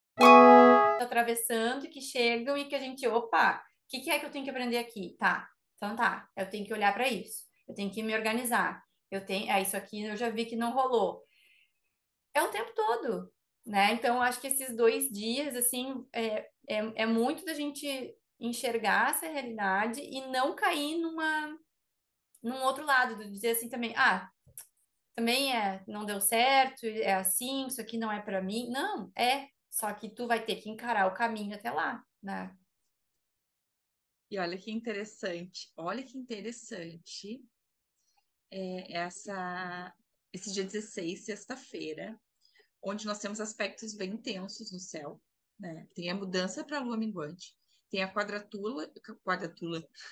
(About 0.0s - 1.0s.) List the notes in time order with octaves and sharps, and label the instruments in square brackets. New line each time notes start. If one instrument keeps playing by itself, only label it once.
[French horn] B3 [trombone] G#4 [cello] E5 [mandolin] G#5 C#6 D#6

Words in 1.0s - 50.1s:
atravessando, que chegam e que a gente, opa, o que que é que eu tenho que aprender aqui? Tá. Então tá, eu tenho que olhar para isso. Eu tenho que me organizar. Eu tenho, é isso aqui eu já vi que não rolou. É o tempo todo. né? Então, acho que esses dois dias, assim, é, é, é muito da gente enxergar essa realidade e não cair numa, num outro lado, de dizer assim também, ah, também é, não deu certo, é assim, isso aqui não é para mim. Não, é, só que tu vai ter que encarar o caminho até lá, né? E olha que interessante, olha que interessante é, essa, esse dia 16, sexta-feira, onde nós temos aspectos bem tensos no céu, né? Tem a mudança para a lua minguante, tem a quadratura, quadratura,